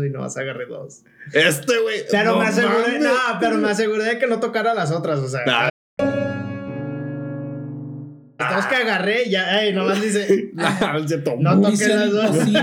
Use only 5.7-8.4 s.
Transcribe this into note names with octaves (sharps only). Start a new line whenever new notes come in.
G#2 B2 G3 C#4
B2 D3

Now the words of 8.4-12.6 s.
las dos que agarré, ya, ey, nomás dice, se tomó. no toqué las dos.